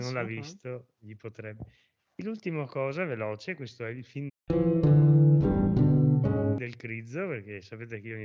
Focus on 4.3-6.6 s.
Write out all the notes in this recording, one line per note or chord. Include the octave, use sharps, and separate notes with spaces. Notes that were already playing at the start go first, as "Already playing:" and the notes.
E3 F3
D3 E3
E1 A1 G2 G3
B2 D3
G#2 G#3 C#4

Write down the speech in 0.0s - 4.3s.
ah, non l'ha ah. visto gli potrebbe. L'ultima cosa veloce, questo è il film